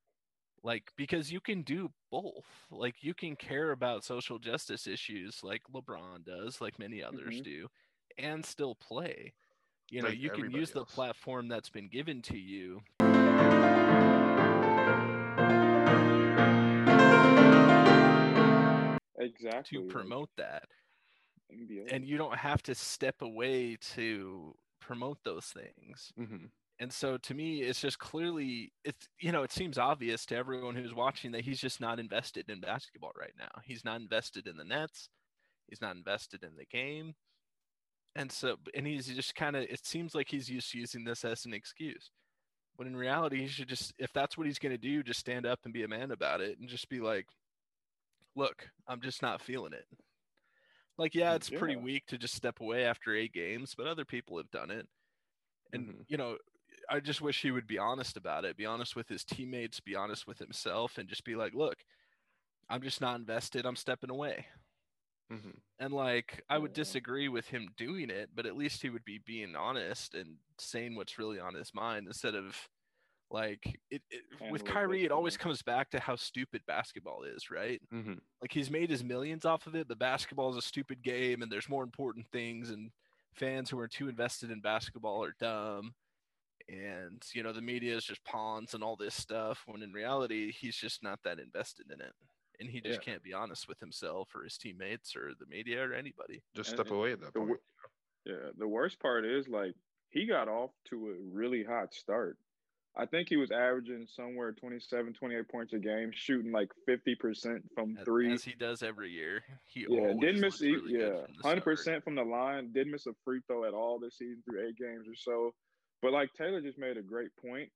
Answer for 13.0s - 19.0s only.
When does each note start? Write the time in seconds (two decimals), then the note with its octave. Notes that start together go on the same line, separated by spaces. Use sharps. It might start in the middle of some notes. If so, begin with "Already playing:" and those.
Already playing: A2 F3 A3 C4
13.14 C4
13.26 D4
13.38 A2 F3 A3 D4
13.51 D#4
13.63 F4
13.75 F4
13.88 A2 F3 A3 D#4
14.01 C4
14.13 D4
14.25 F4
14.37 A2 F3 A3 G4
14.63 A4
14.77 C5
14.87 A#2 F3 A#3 A#4
15.38 A#2 F3 A#3 C5
15.49 F4
15.62 D#4
15.74 D4
15.86 A#2 F3 A#3 D#4
16.37 A#2 F3 A#3
16.86 C3 D#3 A3 F4
16.99 C5
17.11 A#4
17.23 C4
17.37 C3 D#3 A3 D4
17.52 D#4
17.69 F4
17.86 C3 D#3 A3 G4
18.36 C3 D#3 A3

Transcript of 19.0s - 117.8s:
exactly to promote that NBA. and you don't have to step away to promote those things mm-hmm. and so to me it's just clearly it's you know it seems obvious to everyone who's watching that he's just not invested in basketball right now he's not invested in the nets He's not invested in the game. And so, and he's just kind of, it seems like he's just using this as an excuse. But in reality, he should just, if that's what he's going to do, just stand up and be a man about it and just be like, look, I'm just not feeling it. Like, yeah, it's yeah. pretty weak to just step away after eight games, but other people have done it. And, mm-hmm. you know, I just wish he would be honest about it, be honest with his teammates, be honest with himself, and just be like, look, I'm just not invested. I'm stepping away. Mm-hmm. And like, I would disagree with him doing it, but at least he would be being honest and saying what's really on his mind instead of like it, it with Kyrie. It always comes back to how stupid basketball is, right? Mm-hmm. Like he's made his millions off of it, but basketball is a stupid game, and there's more important things. And fans who are too invested in basketball are dumb. And you know the media is just pawns and all this stuff. When in reality, he's just not that invested in it and he just yeah. can't be honest with himself or his teammates or the media or anybody. Just step and, away at that point. The, yeah, the worst part is like he got off to a really hot start. I think he was averaging somewhere 27, 28 points a game, shooting like 50% from three. As he does every year. He yeah, didn't miss really yeah, 100% start. from the line. Didn't miss a free throw at all this season through eight games or so. But like Taylor just made a great point.